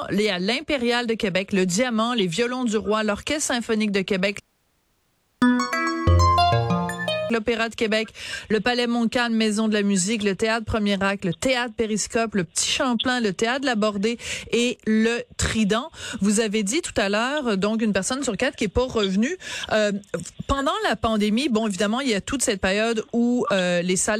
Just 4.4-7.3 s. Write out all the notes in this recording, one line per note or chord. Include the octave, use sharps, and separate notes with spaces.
B3
C#6
E4
C#6
F2
C6
F5
A#2
F3
A6
D#5